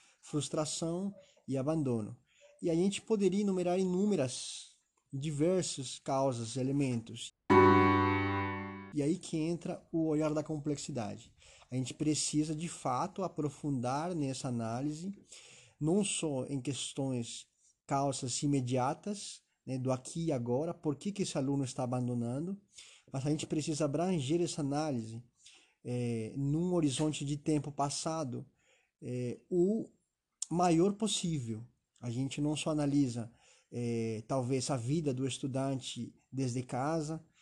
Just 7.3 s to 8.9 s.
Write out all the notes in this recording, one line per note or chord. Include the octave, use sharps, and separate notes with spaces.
G2 F#4 B5 C#6